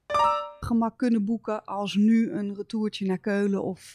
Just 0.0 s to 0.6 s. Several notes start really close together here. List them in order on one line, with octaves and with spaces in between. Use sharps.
D5 D6 A#5 E6